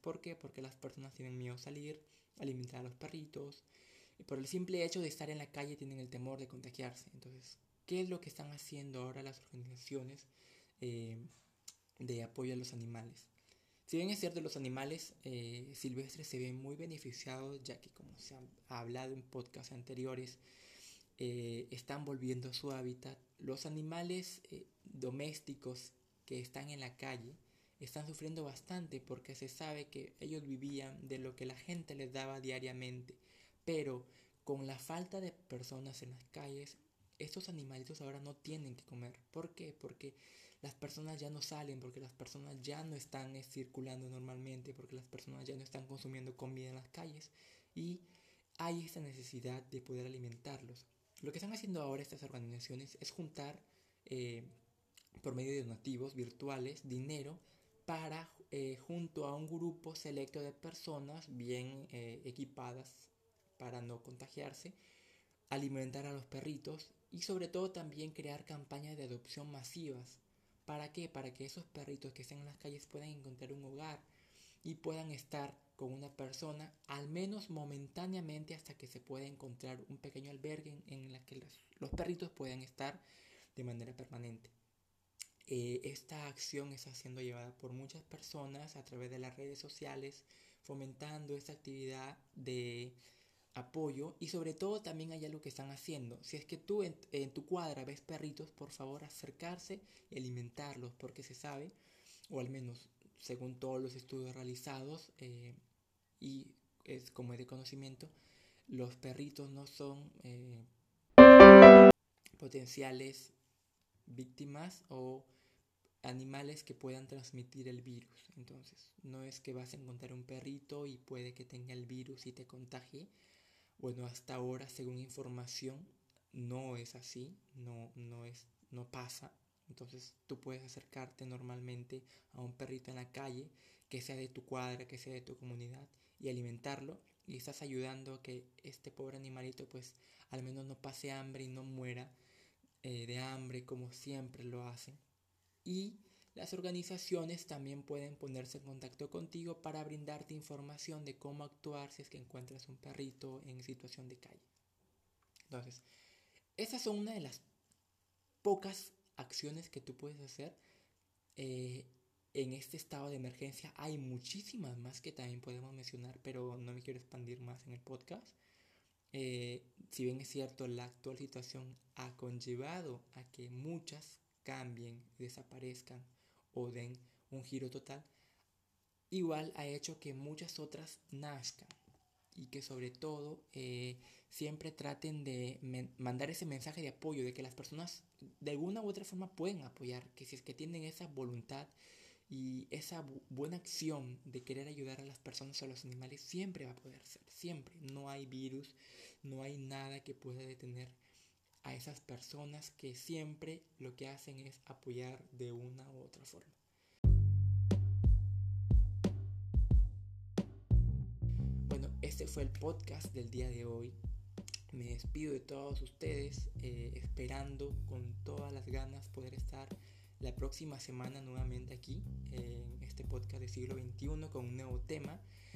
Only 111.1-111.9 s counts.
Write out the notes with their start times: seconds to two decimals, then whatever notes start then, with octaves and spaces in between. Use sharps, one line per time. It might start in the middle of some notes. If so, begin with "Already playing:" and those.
111.18 C4 D5
111.40 G3 D5
111.62 B3 E5